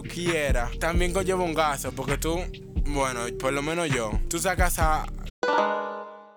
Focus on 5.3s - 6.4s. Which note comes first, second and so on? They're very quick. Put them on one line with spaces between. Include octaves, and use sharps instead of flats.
B4 D4 A#4 G#3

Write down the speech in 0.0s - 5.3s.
quieras, también conlleva un gasto, porque tú, bueno, por lo menos yo, tú sacas a,